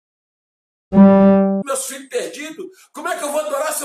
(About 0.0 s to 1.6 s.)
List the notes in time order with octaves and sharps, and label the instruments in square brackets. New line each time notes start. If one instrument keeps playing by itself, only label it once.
[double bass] G3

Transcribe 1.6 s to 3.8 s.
meus filhos perdidos. Como é que eu vou adorar se